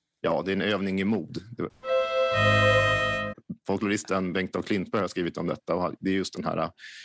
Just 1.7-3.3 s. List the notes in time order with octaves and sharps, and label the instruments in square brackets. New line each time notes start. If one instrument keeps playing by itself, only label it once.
[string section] C5 [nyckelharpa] E5
[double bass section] G#1 [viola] D#5